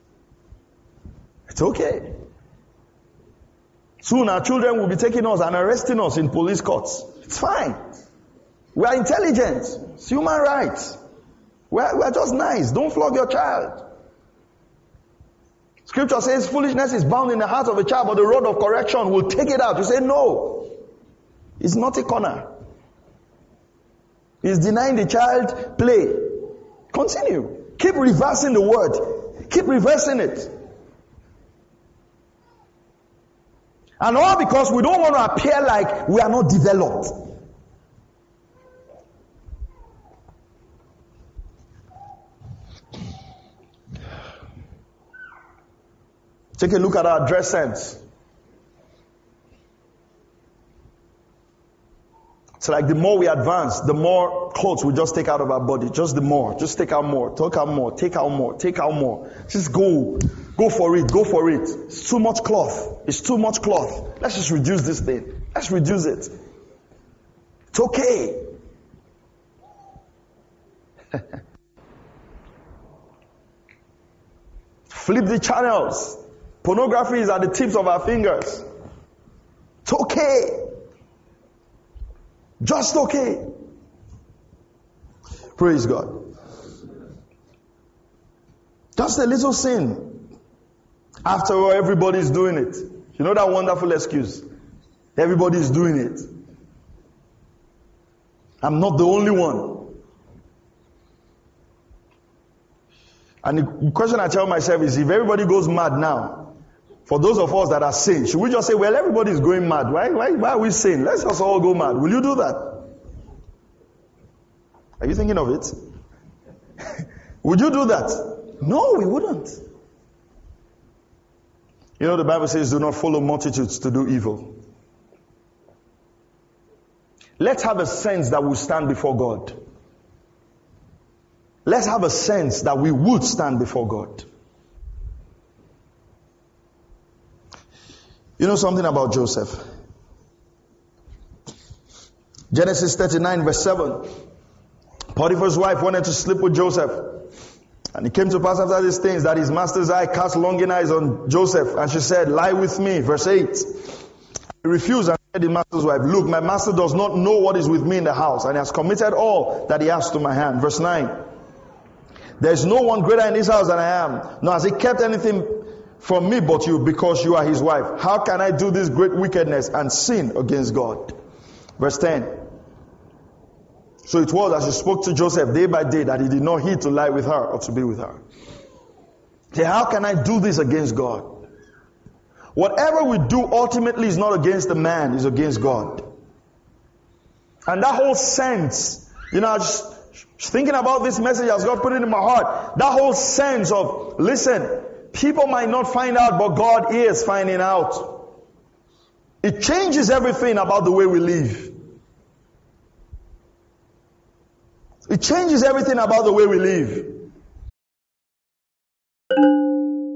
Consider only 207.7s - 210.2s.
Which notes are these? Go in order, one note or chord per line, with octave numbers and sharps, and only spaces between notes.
C5
D4
C5